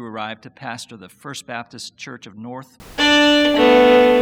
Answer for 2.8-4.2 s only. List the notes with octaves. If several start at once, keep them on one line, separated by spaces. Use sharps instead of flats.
D4 D5
A3 B3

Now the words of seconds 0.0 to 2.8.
arrived to pastor the First Baptist Church of North